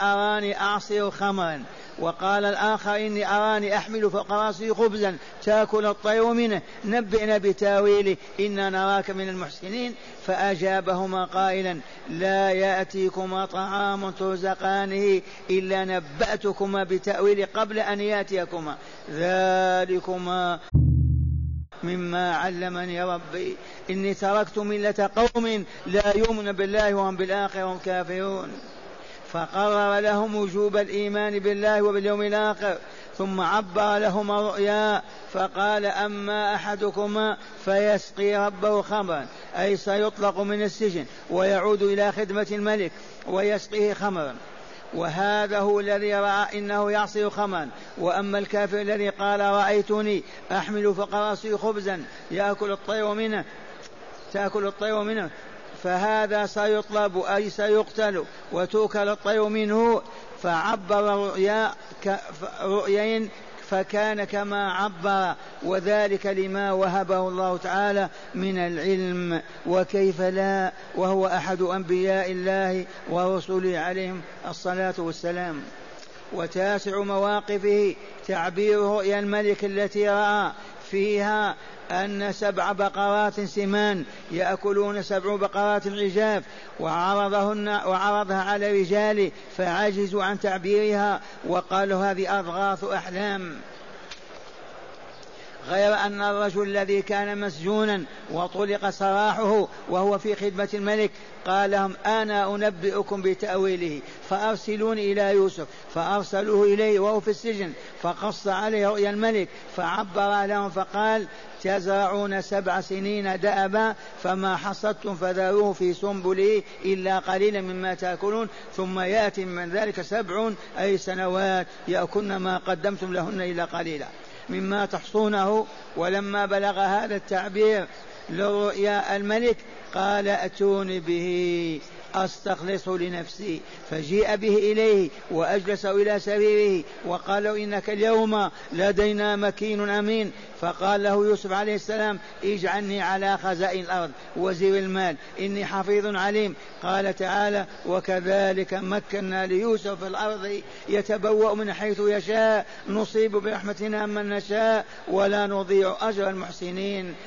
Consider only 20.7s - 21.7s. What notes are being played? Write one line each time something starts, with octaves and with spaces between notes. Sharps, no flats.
D#2 B2 D3 D#3